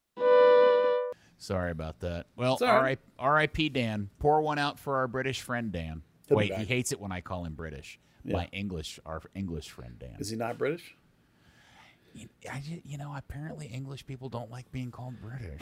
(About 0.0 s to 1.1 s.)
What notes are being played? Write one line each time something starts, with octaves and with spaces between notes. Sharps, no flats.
B4 D5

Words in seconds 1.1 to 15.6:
Sorry about that. Well, right. R.I.P. Dan. Pour one out for our British friend Dan. He'll Wait, he hates it when I call him British. My English, our English friend Dan. Is he not British? I, you know, apparently English people don't like being called British.